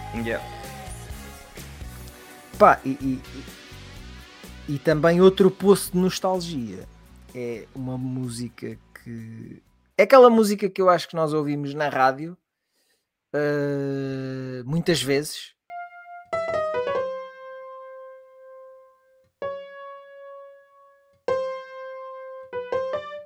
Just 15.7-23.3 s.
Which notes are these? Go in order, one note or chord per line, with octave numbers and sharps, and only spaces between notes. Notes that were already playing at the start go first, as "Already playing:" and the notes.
Already playing: F5
E5
E5
D#5
B4
C#5
C5
C#5
C5
B4
C5
D5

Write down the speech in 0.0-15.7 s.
yeah. Pá, e, e, e- e também outro poço de nostalgia é uma música que é aquela música que eu acho que nós ouvimos na rádio eh, muitas vezes.